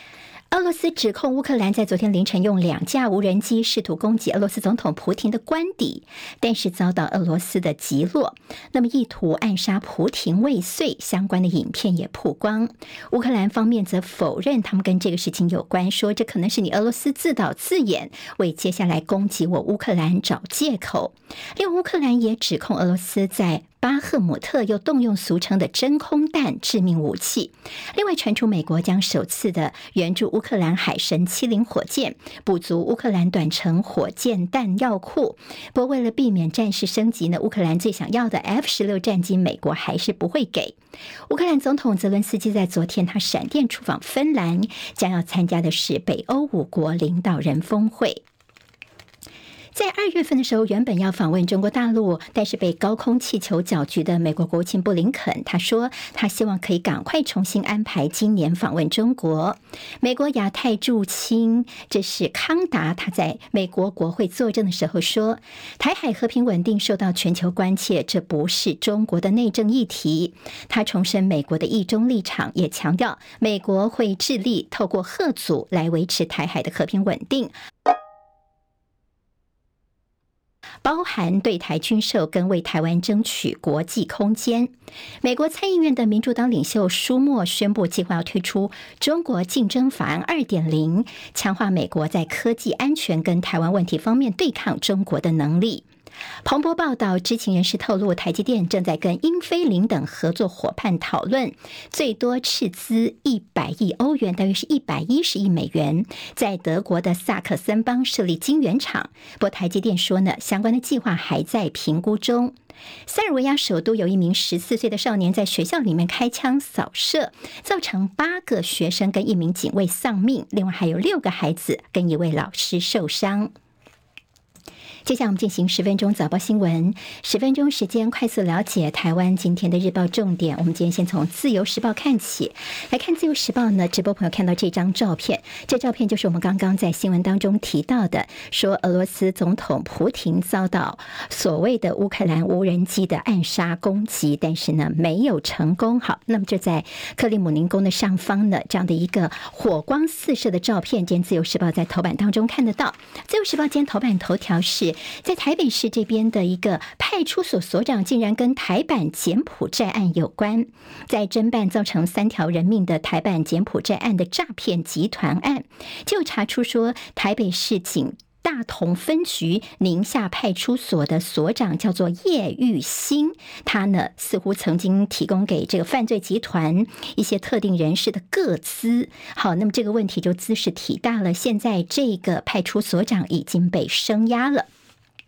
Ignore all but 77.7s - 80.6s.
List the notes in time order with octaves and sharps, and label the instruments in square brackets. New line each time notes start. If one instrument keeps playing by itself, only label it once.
[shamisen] D#5 F#5 G#5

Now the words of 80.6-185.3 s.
包含对台军售跟为为台湾争取国际空间。美国参议院的民主党领袖舒默宣布，计划要推出《中国竞争法案二点零》，强化美国在科技安全跟台湾问题方面对抗中国的能力。彭博报道，知情人士透露，台积电正在跟英飞凌等合作伙伴讨论，最多斥资一百亿欧元，大约是一百一十亿美元，在德国的萨克森邦设立晶圆厂。不过，台积电说呢，相关的计划还在评估中。塞尔维亚首都有一名十四岁的少年在学校里面开枪扫射，造成八个学生跟一名警卫丧命，另外还有六个孩子跟一位老师受伤。接下来我们进行十分钟早报新闻，十分钟时间快速了解台湾今天的日报重点。我们今天先从《自由时报》看起，来看《自由时报》呢，直播朋友看到这张照片，这照片就是我们刚刚在新闻当中提到的，说俄罗斯总统普亭遭到所谓的乌克兰无人机的暗杀攻击，但是呢没有成功。好，那么就在克里姆林宫的上方呢，这样的一个火光四射的照片，今天《自由时报》在头版当中看得到，《自由时报》今天头版头条是。是在台北市这边的一个派出所所长，竟然跟台版柬埔寨案有关，在侦办造成三条人命的台版柬埔寨案的诈骗集团案，就查出说台北市警。大同分局宁夏派出所的所长叫做叶玉兴，他呢似乎曾经提供给这个犯罪集团一些特定人士的个资。好，那么这个问题就兹事体大了。现在这个派出所长已经被声押了。